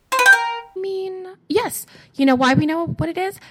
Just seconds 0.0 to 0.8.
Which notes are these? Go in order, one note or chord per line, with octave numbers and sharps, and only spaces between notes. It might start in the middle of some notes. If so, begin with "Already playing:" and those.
C5
B4
G5
A#4